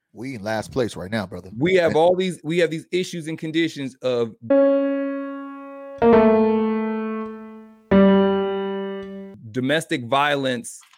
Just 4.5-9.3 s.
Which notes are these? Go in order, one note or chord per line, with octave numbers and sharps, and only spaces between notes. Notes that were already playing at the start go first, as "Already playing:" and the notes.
Already playing: C#4
A#3
A3
G3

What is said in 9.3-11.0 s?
domestic violence